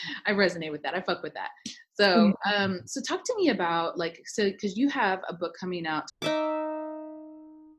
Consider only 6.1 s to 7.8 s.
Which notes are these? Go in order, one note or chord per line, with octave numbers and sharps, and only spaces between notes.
D#4 E5 D6